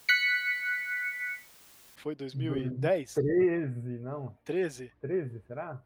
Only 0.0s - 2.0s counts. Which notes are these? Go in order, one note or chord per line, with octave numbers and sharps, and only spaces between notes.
F#6 B6 C#7